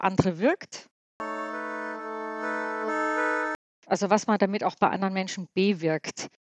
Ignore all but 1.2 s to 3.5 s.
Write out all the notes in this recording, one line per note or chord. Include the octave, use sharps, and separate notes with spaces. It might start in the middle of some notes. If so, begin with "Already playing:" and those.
Already playing: A3 D#4 A4 C#5
B4
A3 D#4 A4
B4
D#4 A4
B4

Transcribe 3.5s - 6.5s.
also was man damit auch bei anderen Menschen bewirkt.